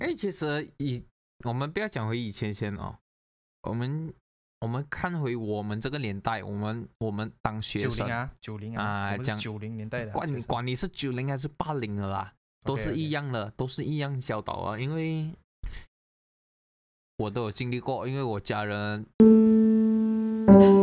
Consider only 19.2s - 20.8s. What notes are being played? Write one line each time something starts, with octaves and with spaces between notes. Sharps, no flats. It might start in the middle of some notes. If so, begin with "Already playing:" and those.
Already playing: A3
G3